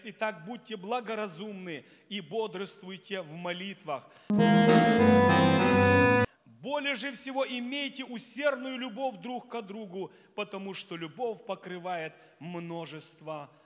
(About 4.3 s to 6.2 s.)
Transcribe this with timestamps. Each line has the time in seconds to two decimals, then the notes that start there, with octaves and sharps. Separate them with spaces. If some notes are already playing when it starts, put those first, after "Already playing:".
Already playing: G#3
4.38 E3 A#3
4.54 E3
4.68 D#3 F#3 A3 A#3
4.84 A3
4.98 G2 B3
5.13 G2
5.28 E3 F3 C4
5.43 G2
5.58 G2 F#3 B3
5.73 G2
5.88 C#4
6.04 A2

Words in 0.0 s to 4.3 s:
Итак, будьте благоразумны и бодрствуйте в молитвах.